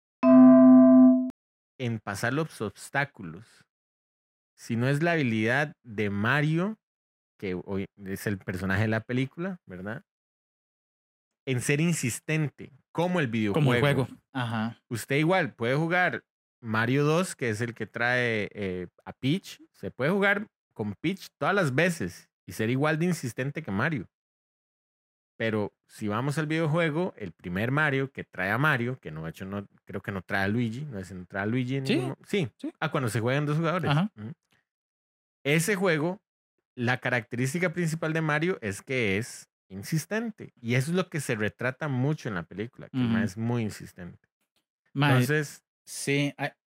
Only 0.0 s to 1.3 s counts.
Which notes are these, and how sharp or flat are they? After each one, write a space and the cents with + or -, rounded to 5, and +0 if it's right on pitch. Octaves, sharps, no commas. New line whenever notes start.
C4 -40 E5 +0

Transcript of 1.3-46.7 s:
en pasar los obstáculos, sino es la habilidad de Mario, que hoy es el personaje de la película, ¿verdad? En ser insistente, como el videojuego. Como el juego. Ajá. Usted igual puede jugar Mario 2, que es el que trae eh, a Peach. Se puede jugar con Peach todas las veces y ser igual de insistente que Mario. Pero si vamos al videojuego, el primer Mario que trae a Mario, que no, de hecho, no, creo que no trae a Luigi, no es no trae a Luigi. en Sí, ningún sí. sí. Ah, cuando se juegan dos jugadores. Ajá. Ese juego, la característica principal de Mario es que es insistente. Y eso es lo que se retrata mucho en la película, que mae es muy insistente. Mae, Entonces, Sí, hay